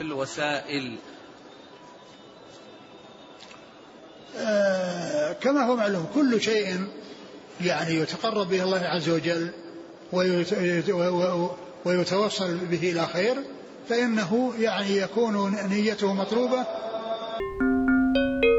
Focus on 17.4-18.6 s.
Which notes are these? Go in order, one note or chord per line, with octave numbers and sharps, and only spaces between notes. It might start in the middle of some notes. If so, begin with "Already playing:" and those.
Already playing: G4
C4
C4
C#5
A#4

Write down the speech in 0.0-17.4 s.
الوسائل؟ آه كما هو معلوم كل شيء يعني يتقرب به الله عز وجل ويتوصل به إلى خير فإنه يعني يكون نيته مطلوبة.